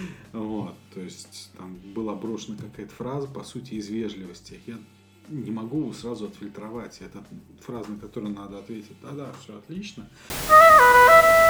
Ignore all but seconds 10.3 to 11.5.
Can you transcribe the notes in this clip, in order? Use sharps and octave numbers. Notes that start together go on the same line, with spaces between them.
D#5
E5
D#5
B4
B4
E5
E5